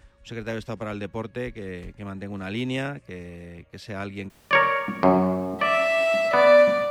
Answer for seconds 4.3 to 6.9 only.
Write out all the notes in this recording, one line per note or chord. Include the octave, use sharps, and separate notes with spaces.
A#4 C#5 D5
F#2
D5 E5
B3 D5